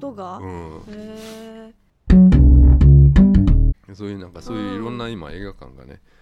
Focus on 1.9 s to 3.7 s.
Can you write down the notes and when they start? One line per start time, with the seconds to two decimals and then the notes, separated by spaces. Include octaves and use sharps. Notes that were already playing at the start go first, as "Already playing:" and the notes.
2.10 F#3
2.32 E1 C2
2.81 C#2
3.16 G3 B3
3.34 G2
3.47 D#1